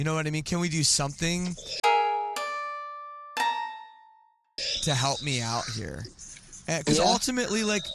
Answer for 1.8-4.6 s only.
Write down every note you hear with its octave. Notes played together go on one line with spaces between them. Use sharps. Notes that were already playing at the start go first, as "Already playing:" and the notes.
G#4 A#4 E5
D5
A5 A#5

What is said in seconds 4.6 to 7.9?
to help me out here? Eh, because Yeah. ultimately, like